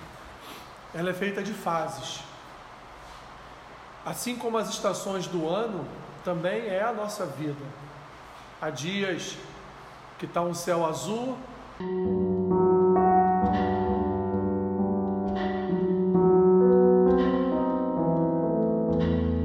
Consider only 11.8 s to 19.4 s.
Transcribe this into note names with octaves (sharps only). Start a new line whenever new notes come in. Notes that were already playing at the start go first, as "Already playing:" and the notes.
Already playing: F#3
G2
F#3
F#4
G2
G2
G2
G3
F#4
F#3
F#3
B3
C4
D#4
E3
A3
E2